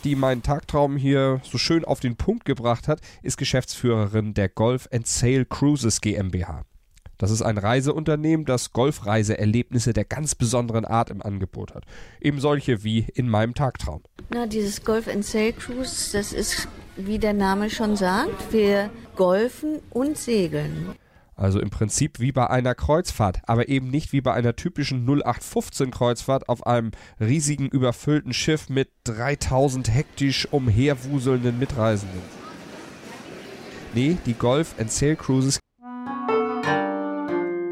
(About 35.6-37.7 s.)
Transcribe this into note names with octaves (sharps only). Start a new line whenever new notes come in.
B3
C#4
A4
G3 D4 F4 A#4
F3